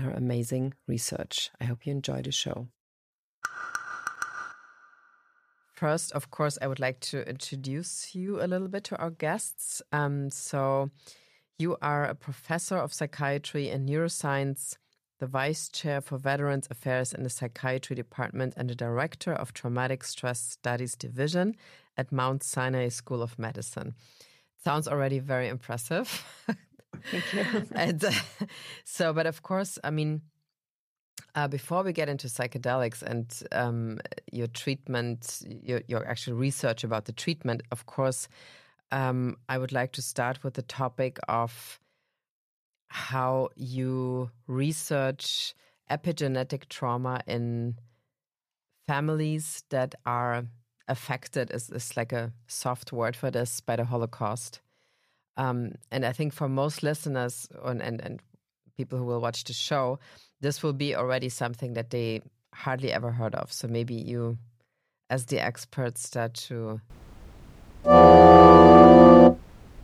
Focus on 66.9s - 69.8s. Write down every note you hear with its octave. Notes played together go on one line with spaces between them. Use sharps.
E2 F3 B3 D5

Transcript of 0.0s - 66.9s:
her amazing research. I hope you enjoy the show. First, of course, I would like to introduce you a little bit to our guests. Um, so, you are a professor of psychiatry and neuroscience, the vice chair for Veterans Affairs in the Psychiatry Department, and the director of Traumatic Stress Studies Division at Mount Sinai School of Medicine. Sounds already very impressive. Thank you. and uh, so, but of course, I mean, uh, before we get into psychedelics and um, your treatment, your, your actual research about the treatment, of course, um, I would like to start with the topic of how you research epigenetic trauma in families that are affected is, is like a soft word for this by the Holocaust. Um, and I think for most listeners and, and, and people who will watch the show, this will be already something that they hardly ever heard of. So maybe you, as the expert, start to